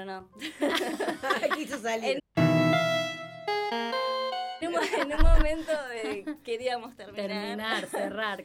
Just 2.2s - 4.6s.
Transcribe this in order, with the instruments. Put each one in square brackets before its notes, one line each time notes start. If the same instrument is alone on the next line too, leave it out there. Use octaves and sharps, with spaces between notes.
[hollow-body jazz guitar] B2 D#3 E3 [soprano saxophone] E5
[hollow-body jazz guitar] F5
[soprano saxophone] G#4
A#3
C5
F#5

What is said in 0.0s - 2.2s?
no. Quiso salir.